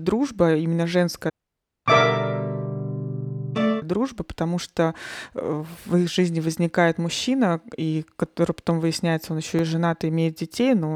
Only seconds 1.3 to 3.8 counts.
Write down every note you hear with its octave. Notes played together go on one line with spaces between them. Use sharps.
B2 D3 G3 A#4 E5 D6
A3 D5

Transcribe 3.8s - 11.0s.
дружба, потому что э, в их жизни возникает мужчина, и который потом выясняется, он еще и женат и имеет детей, но